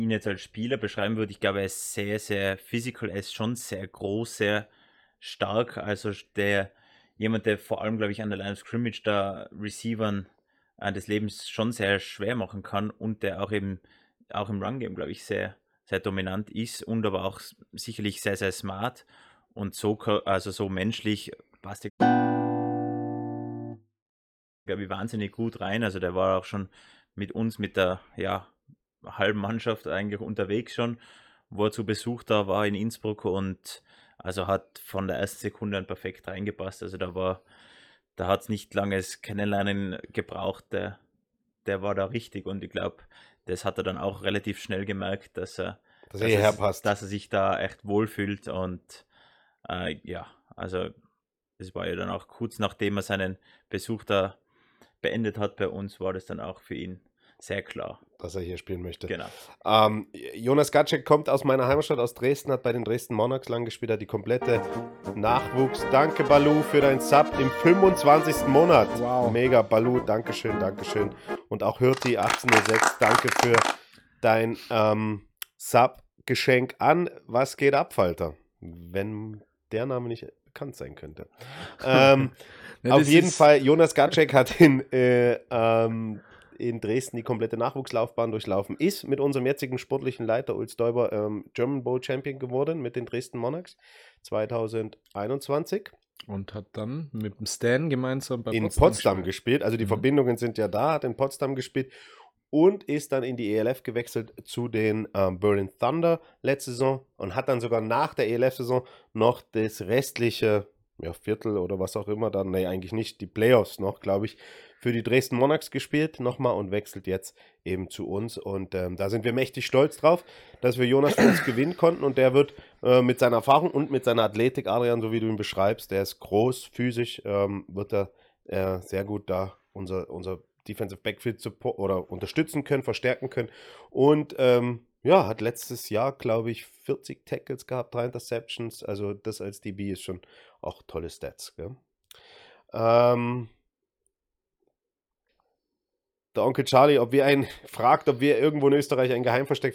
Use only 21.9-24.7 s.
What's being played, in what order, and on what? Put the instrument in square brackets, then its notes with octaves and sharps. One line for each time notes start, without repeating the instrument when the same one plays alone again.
[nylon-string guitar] A#2 B3 D4 F#5 G5